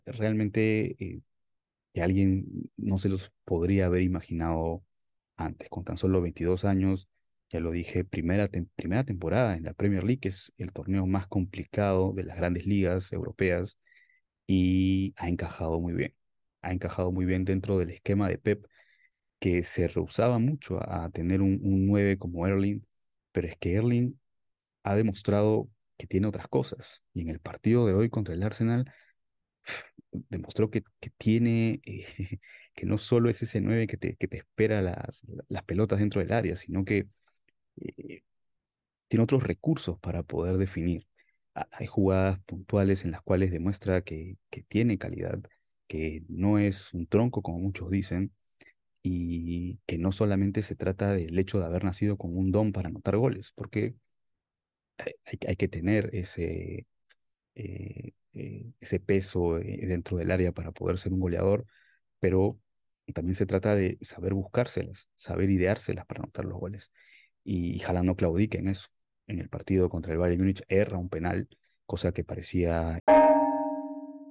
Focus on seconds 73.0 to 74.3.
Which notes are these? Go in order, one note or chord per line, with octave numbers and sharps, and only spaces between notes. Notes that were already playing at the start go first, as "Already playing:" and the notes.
C#4 D4 D#5 E5 A#5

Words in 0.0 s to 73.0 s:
realmente que alguien no se los podría haber imaginado antes, con tan solo 22 años, ya lo dije, primera, primera temporada en la Premier League, que es el torneo más complicado de las grandes ligas europeas, y ha encajado muy bien. Ha encajado muy bien dentro del esquema de Pep, que se rehusaba mucho a, a tener un, un 9 como Erling, pero es que Erling ha demostrado que tiene otras cosas, y en el partido de hoy contra el Arsenal demostró que, tiene, eh, que no solo es ese 9 que te, que te espera las, las pelotas dentro del área, sino que eh, tiene otros recursos para poder definir. Ha- Hay jugadas puntuales en las cuales demuestra que, que tiene calidad, que no es un tronco como muchos dicen, y que no solamente se trata del hecho de haber nacido con un don para anotar goles, porque hay, hay hay que tener ese, eh, eh, ese peso eh, dentro del área para poder ser un goleador, pero también se trata de saber buscárselas, saber ideárselas para anotar los goles. Y Haaland no claudica en eso. En el partido contra el Bayern Múnich erra un penal, cosa que parecía